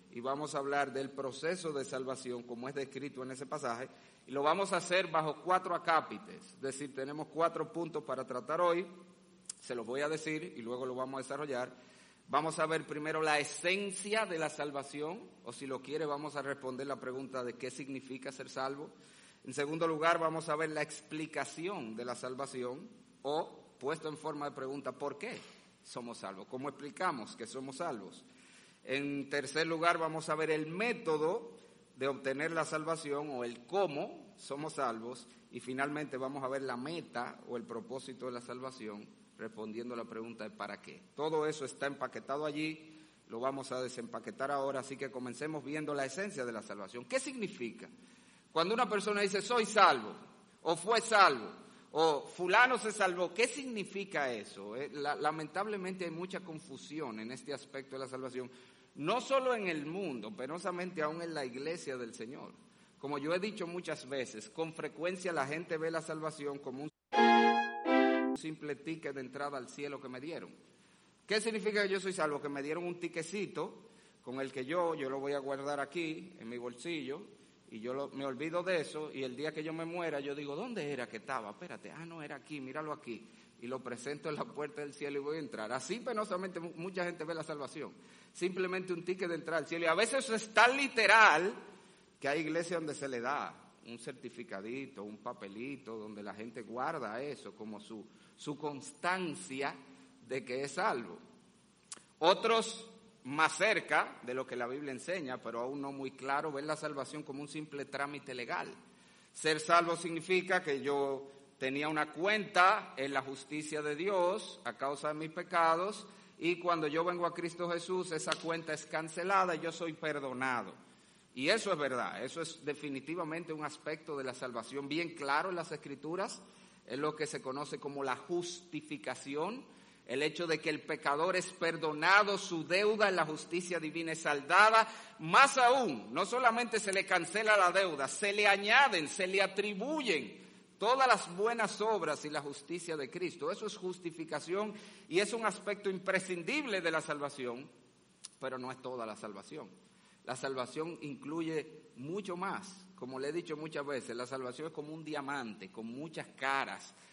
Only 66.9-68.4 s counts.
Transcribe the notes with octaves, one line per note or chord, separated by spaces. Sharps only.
A#3 F4 G#4 G#5
C4 E4 G4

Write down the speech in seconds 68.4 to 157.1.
simple ticket de entrada al cielo que me dieron. ¿Qué significa que yo soy salvo? Que me dieron un tiquecito con el que yo, yo lo voy a guardar aquí en mi bolsillo y yo me olvido de eso y el día que yo me muera yo digo, ¿dónde era que estaba? Espérate, ah, no, era aquí, míralo aquí. Y lo presento en la puerta del cielo y voy a entrar. Así penosamente mucha gente ve la salvación. Simplemente un ticket de entrar al cielo. Y a veces es tan literal que hay iglesias donde se le da un certificadito, un papelito, donde la gente guarda eso como su, su constancia de que es salvo. Otros más cerca de lo que la Biblia enseña, pero aún no muy claro, ven la salvación como un simple trámite legal. Ser salvo significa que yo tenía una cuenta en la justicia de Dios a causa de mis pecados y cuando yo vengo a Cristo Jesús esa cuenta es cancelada y yo soy perdonado. Y eso es verdad, eso es definitivamente un aspecto de la salvación bien claro en las Escrituras, es lo que se conoce como la justificación el hecho de que el pecador es perdonado, su deuda en la justicia divina es saldada, más aún, no solamente se le cancela la deuda, se le añaden, se le atribuyen todas las buenas obras y la justicia de Cristo. Eso es justificación y es un aspecto imprescindible de la salvación, pero no es toda la salvación. La salvación incluye mucho más. Como le he dicho muchas veces, la salvación es como un diamante con muchas caras,